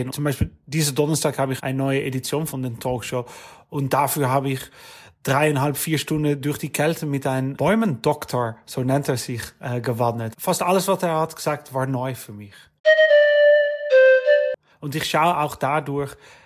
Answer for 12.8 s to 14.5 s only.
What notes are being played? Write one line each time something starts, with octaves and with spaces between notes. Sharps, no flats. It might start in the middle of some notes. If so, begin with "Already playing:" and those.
D#5
D#5
D5
C5
D5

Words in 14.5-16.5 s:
Und ich schaue auch dadurch,